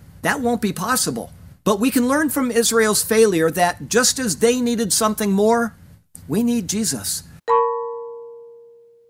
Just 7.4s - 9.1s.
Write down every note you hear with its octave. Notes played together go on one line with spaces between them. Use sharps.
A#4 A5 B5 C#6